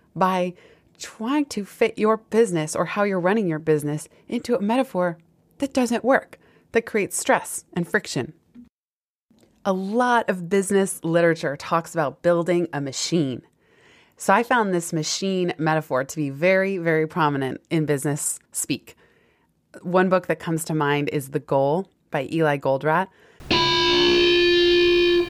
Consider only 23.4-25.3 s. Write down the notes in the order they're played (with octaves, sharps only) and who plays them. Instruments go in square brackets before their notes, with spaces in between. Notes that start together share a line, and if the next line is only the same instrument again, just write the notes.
[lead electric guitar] F4 B5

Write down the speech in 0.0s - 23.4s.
by trying to fit your business or how you're running your business into a metaphor that doesn't work, that creates stress and friction. A lot of business literature talks about building a machine. So I found this machine metaphor to be very, very prominent in business speak. One book that comes to mind is The Goal by Eli Goldratt.